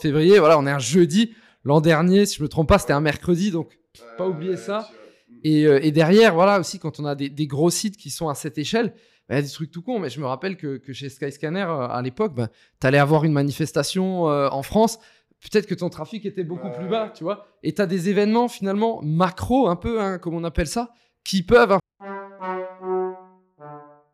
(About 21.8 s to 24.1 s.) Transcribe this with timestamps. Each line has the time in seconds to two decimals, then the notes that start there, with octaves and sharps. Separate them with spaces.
22.01 G3
22.41 F#3
22.81 F#3
23.60 D3